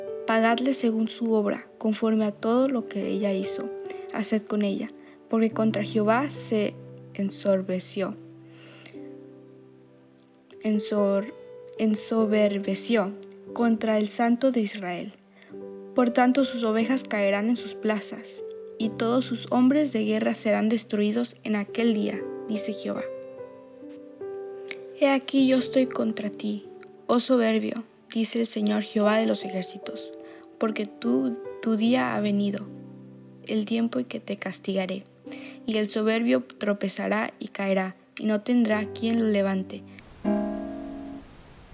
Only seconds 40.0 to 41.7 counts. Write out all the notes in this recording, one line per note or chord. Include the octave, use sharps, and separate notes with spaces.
G#3 A#3 C#4 E4 G4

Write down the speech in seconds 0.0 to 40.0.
Pagadle según su obra, conforme a todo lo que ella hizo, haced con ella, porque contra Jehová se ensorbeció. Ensor, ensoberbeció contra el Santo de Israel. Por tanto sus ovejas caerán en sus plazas, y todos sus hombres de guerra serán destruidos en aquel día, dice Jehová. He aquí yo estoy contra ti, oh soberbio, dice el Señor Jehová de los ejércitos, porque tú, tu día ha venido, el tiempo en que te castigaré, y el soberbio tropezará y caerá, y no tendrá quien lo levante,